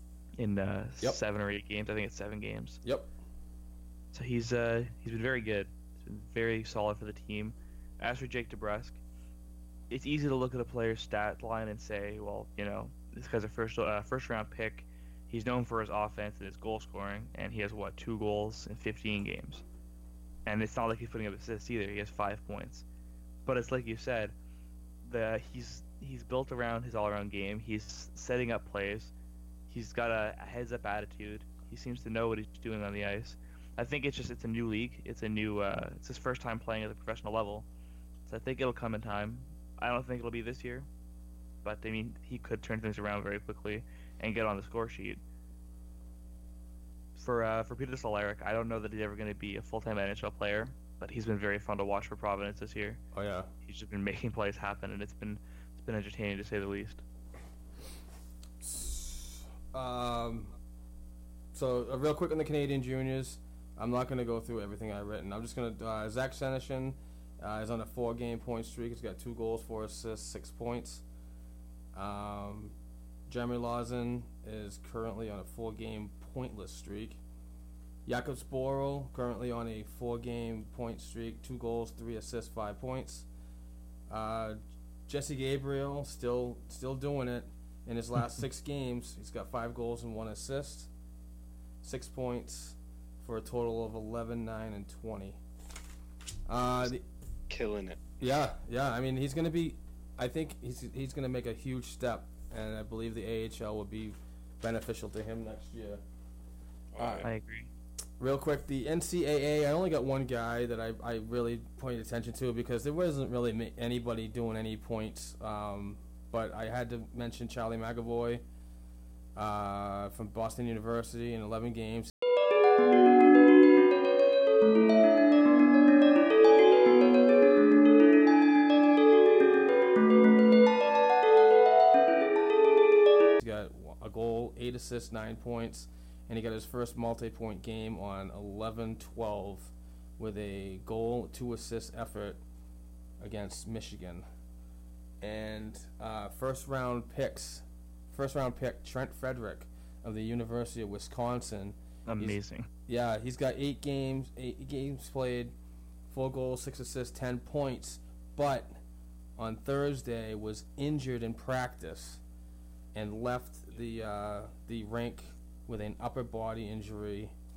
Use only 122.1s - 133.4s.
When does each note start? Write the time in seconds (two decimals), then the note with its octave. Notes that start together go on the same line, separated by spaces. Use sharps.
122.22 B4
122.37 D5
122.51 G#4
122.64 F#5
122.78 B3
122.93 F#4
123.06 D4
123.21 D4
123.35 B4
123.48 F#4
123.63 B4
123.77 C#4
123.91 C#5
124.05 C#5
124.20 C#5
124.33 C#5
124.47 A4
124.62 A3
124.75 E4
124.89 E5
125.04 D4
125.18 D4
125.32 D5
125.46 B3
125.59 D4
125.74 C#5
125.88 C#4
126.02 D5
126.16 E4
126.30 A4
126.45 G#5
126.59 F#4
126.72 B4
126.86 B3
127.01 C#5
127.14 C#5
127.29 G#4
127.42 D4
127.57 A3
127.72 D4
127.86 A4
128.00 E4
128.13 D4
128.27 G#5
128.42 G#5
128.55 D4
128.70 D5
128.83 G#5
128.97 A4
129.13 F#4
129.26 G#4
129.40 C#4
129.54 C#4
129.69 B4
129.82 F#4
129.96 A3
130.10 B4
130.24 A3
130.39 B4
130.52 B4
130.67 A5
130.81 D5
130.95 A5
131.10 F#5
131.23 A4
131.37 F#5
131.51 B4
131.66 E5
131.80 E5
131.94 C#4
132.08 E4
132.21 G#4
132.36 A5
132.50 A4
132.65 G#4
132.77 G#4
132.92 G#4
133.06 D5
133.20 E4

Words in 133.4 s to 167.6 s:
He got a goal, eight assists, nine points, and he got his first multi-point game on 11-12 with a goal, two assist effort against Michigan. And uh, first round picks, first round pick Trent Frederic of the University of Wisconsin. He's- Amazing. yeah, he's got eight games, eight games played, four goals, six assists, ten points. But on Thursday was injured in practice and left the uh, the rink with an upper body injury,